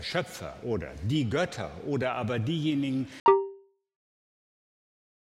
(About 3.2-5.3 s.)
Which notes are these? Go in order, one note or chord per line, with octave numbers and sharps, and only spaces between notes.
G4 A#5